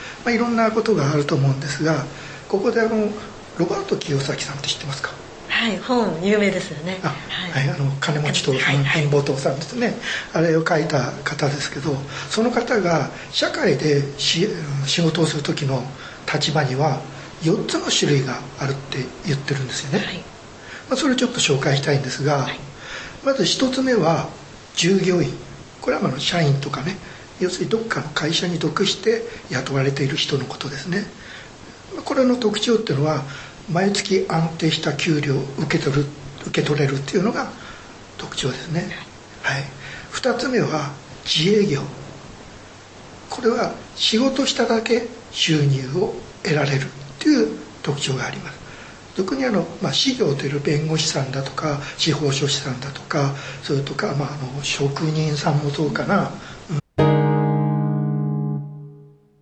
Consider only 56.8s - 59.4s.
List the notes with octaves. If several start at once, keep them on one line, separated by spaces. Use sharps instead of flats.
D3 G#3 D#4 G#4 A#4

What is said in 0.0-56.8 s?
まあ、いろんなことがあると思うんですがここであのロバート清崎さんって知ってますか？はい本有名ですよね。あはい、あの金持ち父さん、貧乏父さんですね。あれを書いた方ですけどその方が社会でし仕事をする時の立場には 4つの種類があるって言ってるんですよね、はい。まあ、それをちょっと紹介したいんですが、はい。まず1つ目は 従業員。これはまあ社員とかね。要するにどっかの会社に属して雇われている人のことですね。まあこれの特徴っていうのは毎月安定した給料を受け取る受け取れるっていうのが特徴ですね。はい。2つ目は 自営業。これは仕事しただけ収入を得られるっていう特徴があります。特にあの、まあ、事業という弁護士さんだとか司法書士さんだとかそれとか、まあ、あの職人さんもそうかな、うん、